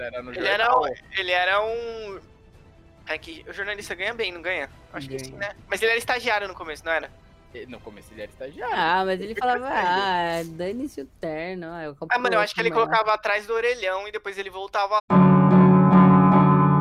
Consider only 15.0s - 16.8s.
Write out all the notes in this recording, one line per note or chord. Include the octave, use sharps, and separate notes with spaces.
F#2 D3 F#3
F#2 D3 F#3
F#2 D3 F#3
F#2 D3 F#3